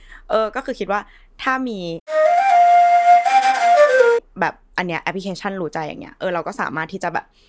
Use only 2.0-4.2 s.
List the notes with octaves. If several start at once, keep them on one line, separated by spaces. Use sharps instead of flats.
D#5
F5
G5
F5
G5
G5
G5
F5
D5
C5
A#4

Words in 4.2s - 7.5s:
แบบอันเนี้ยแอปพลิเคชันรู้ใจอย่างเงี้ยเออเราก็สามารถที่จะแบบ